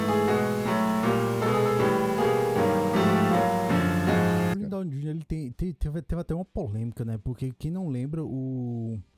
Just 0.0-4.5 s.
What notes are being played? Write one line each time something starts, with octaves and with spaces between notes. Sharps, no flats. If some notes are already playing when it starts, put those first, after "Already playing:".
Already playing: G#2 E3 A3
G#4
B2 G#3 F#4
A2 F#3 A3
A#2 G3 A#3
B2 G#3 A4
G#4
A4
A2 E3 G3
B2 G3 A#3 G#4
G2 D#3 F#3 A#3
G#2 F3 A3 G4
F#4
G4
A2 F#3 A#3 F4
F#2 D3 F3
G#2 F3 G#3 F#4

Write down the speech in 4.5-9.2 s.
Robert Downey Jr. ele tem, teve, teve até uma polêmica, né? Porque quem não lembra, o,